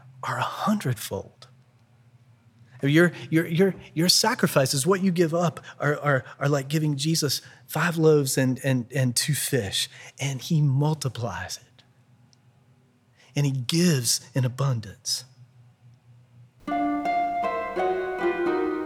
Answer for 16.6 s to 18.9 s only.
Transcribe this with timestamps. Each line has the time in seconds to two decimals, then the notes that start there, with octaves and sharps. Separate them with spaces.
16.67 D4 F5
17.05 F5
17.42 A#4 C5 E5
17.76 F#4 C#5 D#5 F#5
18.18 F4 G4 B4
18.46 D#4 F#4 A#4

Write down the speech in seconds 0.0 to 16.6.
are a hundredfold. Your, your, your, your sacrifices, what you give up, are, are, are like giving Jesus five loaves and, and, and two fish, and he multiplies it. And he gives in abundance.